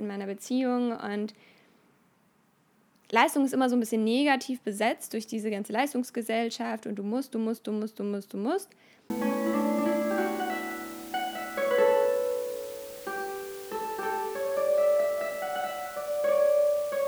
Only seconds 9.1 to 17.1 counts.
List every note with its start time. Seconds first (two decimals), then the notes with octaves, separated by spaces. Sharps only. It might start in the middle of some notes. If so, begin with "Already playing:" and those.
Already playing: A3 B3 E4
9.21 C#4
9.46 E4
9.53 D4
9.78 D4
9.86 E4
10.10 G4
10.18 F#4
10.40 F#5
10.50 E5
11.14 F#5
11.35 E5
11.57 C#5
11.71 B4
11.78 A4
13.07 G4
13.71 A4
13.98 G4 A4
14.35 C#5
14.57 D5
14.78 E5
14.99 E5
15.21 E5
15.42 F#5
15.55 F#5
15.64 E5
15.96 D5
16.24 C#5 D5
16.92 C#5